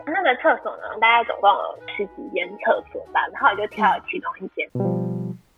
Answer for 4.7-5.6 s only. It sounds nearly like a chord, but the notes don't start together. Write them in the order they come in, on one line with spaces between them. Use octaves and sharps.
B2 G3 F3